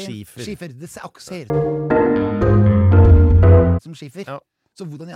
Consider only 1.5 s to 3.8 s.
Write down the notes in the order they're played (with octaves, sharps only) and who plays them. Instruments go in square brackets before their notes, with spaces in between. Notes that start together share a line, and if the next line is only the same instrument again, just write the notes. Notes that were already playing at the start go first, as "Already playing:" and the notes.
Already playing: [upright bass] D3 [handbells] D#4 G4 A#4 C#5 F5
[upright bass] A2 [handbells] B3 D4 F4 A#4 D#5
[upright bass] G#2
[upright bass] G#2 [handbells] F4 G#4 C5
[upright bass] F#2
[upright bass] F2 [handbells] A#3 D4 F4 A#4
[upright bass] E2
F#2
[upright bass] F2 [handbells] C4 F4 G#4 B4 E5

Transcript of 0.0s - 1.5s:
skifer. Skifer. Det ser, ser